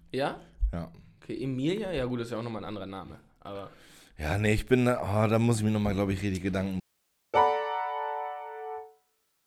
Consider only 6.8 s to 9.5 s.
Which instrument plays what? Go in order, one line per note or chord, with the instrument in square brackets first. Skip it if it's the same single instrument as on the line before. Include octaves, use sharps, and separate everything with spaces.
[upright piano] A4 D5 F#5 A#5 B5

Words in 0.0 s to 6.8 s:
Ja? Ja. Okay, Emilia? Ja, gut, das ist ja auch nochmal ein anderer Name. Aber Ja, nee, ich bin, da- oh, da muss ich mir nochmal, glaube ich, richtig Gedanken